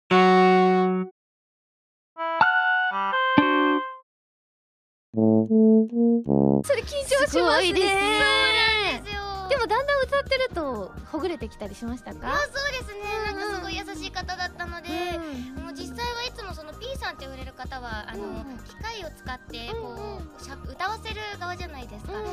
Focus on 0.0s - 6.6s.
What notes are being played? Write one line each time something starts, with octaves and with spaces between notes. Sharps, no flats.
F#3 F#4
E4
F#5 A5 F6 F#6
G3
C5
D4 F#4
A2
A3
A#3
C#2